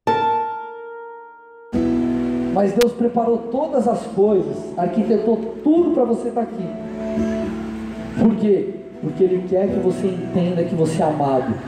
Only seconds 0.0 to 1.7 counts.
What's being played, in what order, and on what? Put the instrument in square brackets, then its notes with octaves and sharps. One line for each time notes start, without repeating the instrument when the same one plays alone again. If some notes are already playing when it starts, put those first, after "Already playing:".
[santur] A#4 [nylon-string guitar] A5